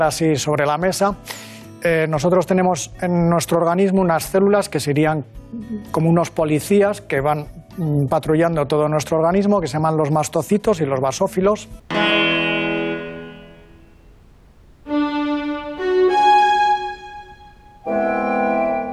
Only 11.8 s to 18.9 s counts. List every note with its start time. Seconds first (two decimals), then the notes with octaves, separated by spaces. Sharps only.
11.90 E2 G#3
14.88 D4
15.78 F#4
16.10 G#5
17.85 C2 E3 G#3 B3 E5 G5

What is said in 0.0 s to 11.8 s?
así sobre la mesa. nosotros tenemos en nuestro organismo unas células que serían como unos policías que van mm, patrullando todo nuestro organismo, que se llaman los mastocitos y los basófilos.